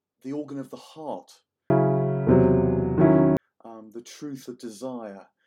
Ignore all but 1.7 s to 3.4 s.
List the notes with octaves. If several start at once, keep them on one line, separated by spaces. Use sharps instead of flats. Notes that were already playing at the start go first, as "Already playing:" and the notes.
Already playing: C#3 F#3 C#4 E4
E2 C3 F#3
D#3 F#3 C#4 E4